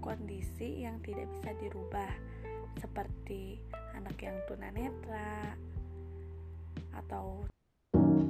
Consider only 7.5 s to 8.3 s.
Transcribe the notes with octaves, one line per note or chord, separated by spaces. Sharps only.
F#2 D#3 A#3 C#4 F#4